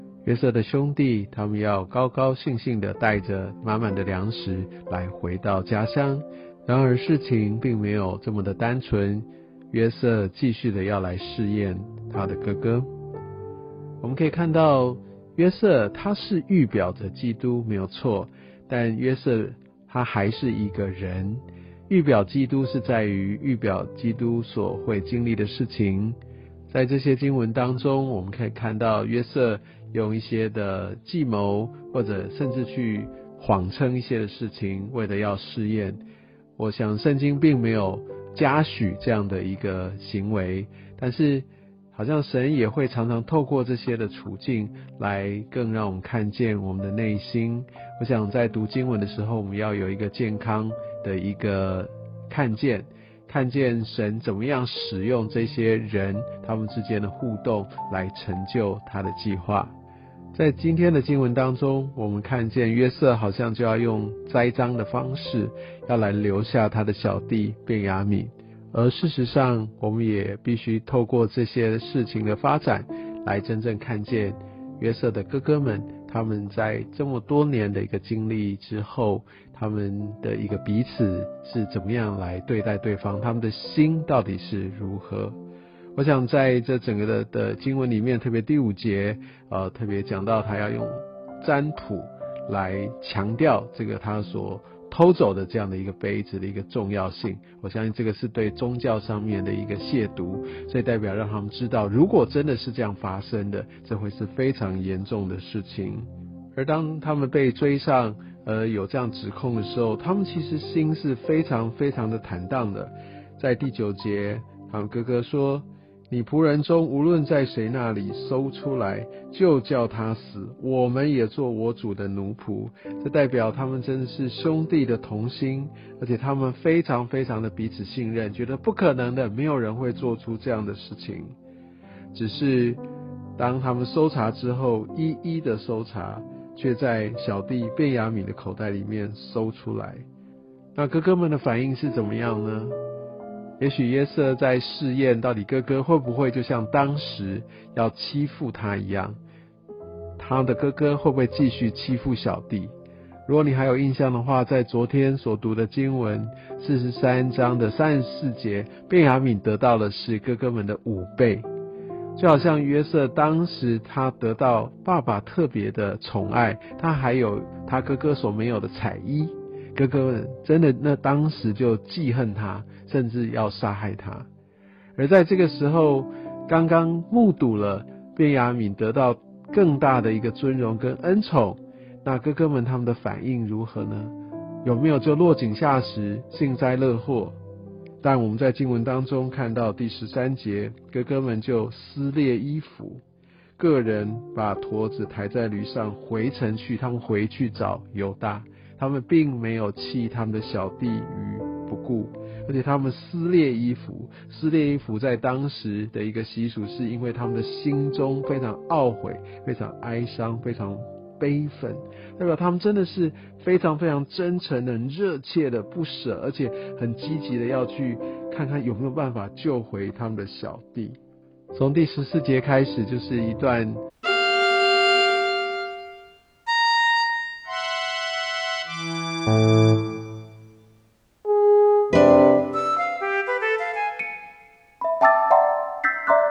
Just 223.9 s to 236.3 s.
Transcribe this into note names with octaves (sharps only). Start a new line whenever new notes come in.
G4 F5
A#5
E5 F#5 C6
E3 D6
A2
G#4
C3 D4 B4
E6
F5
G4
B4
A4
F5
G#5
C#7 D#7
E5 B5
E5 G5 A5 D6 E6 A6
D5 E5 F#5 G5 A#5 C6
E6 G6 A6 B6 C7
D5 E5 A#5 C6 D6 F#6